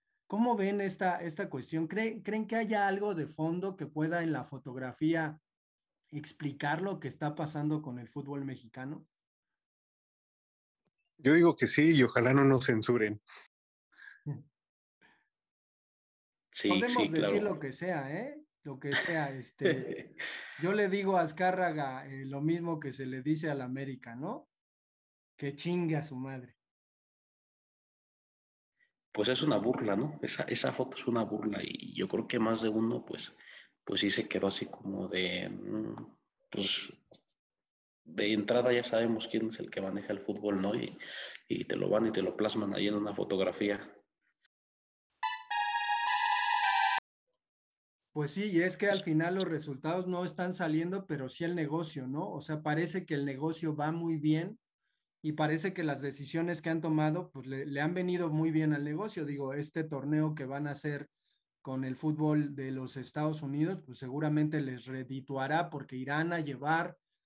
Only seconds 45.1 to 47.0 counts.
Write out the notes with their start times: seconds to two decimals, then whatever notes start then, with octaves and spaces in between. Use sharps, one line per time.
45.23 A5 B5
45.50 G#5 A#5
45.79 G#5 A#5
46.07 A5 B5
46.35 G#5 A#5
46.63 G5 A5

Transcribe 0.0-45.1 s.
¿Cómo ven esta, esta cuestión? ¿Creen, ¿Creen que haya algo de fondo que pueda en la fotografía explicar lo que está pasando con el fútbol mexicano? Yo digo que sí y ojalá no nos censuren. Podemos decir lo que sea, ¿eh? lo que sea, este, yo le digo a Azcárraga eh, lo mismo que se le dice a la América, ¿no? Que chingue a su madre. Pues es una burla, ¿no? Esa, esa foto es una burla y yo creo que más de uno, pues, pues sí se quedó así como de, mm, pues, de entrada ya sabemos quién es el que maneja el fútbol, ¿no? Y, y te lo van y te lo plasman ahí en una fotografía.